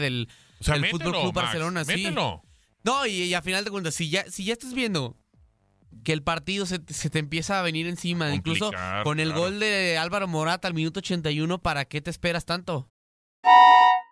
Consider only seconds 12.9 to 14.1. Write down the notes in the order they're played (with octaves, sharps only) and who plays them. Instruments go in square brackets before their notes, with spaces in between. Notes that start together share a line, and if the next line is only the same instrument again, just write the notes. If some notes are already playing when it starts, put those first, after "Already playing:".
[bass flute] F#5 [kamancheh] A#5 B5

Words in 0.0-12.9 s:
del, O sea, del mételo, Fútbol Club Max, Barcelona. sí. No, y, y a final de cuentas, si ya, si ya estás viendo que el partido se, se te empieza a venir encima, incluso con el claro. gol de Álvaro Morata al minuto 81, ¿para qué te esperas tanto?